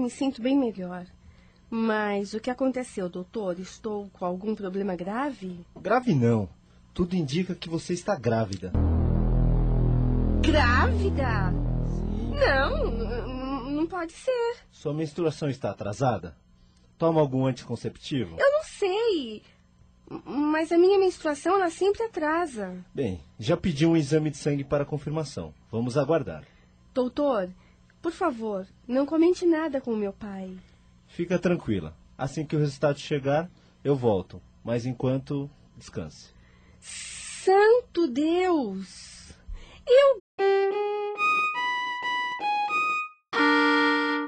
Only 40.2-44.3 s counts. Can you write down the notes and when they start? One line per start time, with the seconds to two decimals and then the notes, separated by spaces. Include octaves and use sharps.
40.39 G4
40.73 G#4
41.18 D#6
41.55 B5
42.04 B5
42.42 G#5
42.71 D#6
43.33 D4 A#4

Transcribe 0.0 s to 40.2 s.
me sinto bem melhor. Mas o que aconteceu, doutor? Estou com algum problema grave? Grave não. Tudo indica que você está grávida. Grávida? Não, não pode ser. Sua menstruação está atrasada? Toma algum anticonceptivo? Eu não sei. Mas a minha menstruação ela sempre atrasa. Bem, já pedi um exame de sangue para confirmação. Vamos aguardar. Doutor, por favor, não comente nada com o meu pai. Fica tranquila. Assim que o resultado chegar, eu volto. Mas enquanto, descanse. Santo Deus! Eu